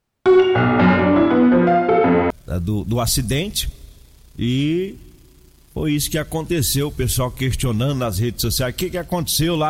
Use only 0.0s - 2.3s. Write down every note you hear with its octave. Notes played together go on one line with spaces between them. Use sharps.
F#4
F7
B1
F#2
D4
E4
B3
F3
F5
A4
F2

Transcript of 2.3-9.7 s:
Do, do acidente e foi isso que aconteceu, o pessoal questionando nas redes sociais, o que, que aconteceu lá